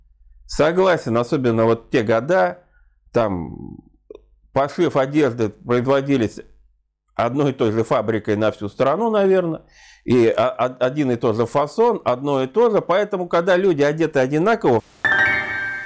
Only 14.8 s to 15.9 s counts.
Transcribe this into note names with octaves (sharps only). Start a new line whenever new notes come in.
A6
G6
A#6
C#7
C7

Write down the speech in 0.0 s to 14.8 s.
Согласен, особенно вот те года, там пошив одежды производились одной и той же фабрикой на всю страну, наверное, и один и тот же фасон, одно и то же, поэтому, когда люди одеты одинаково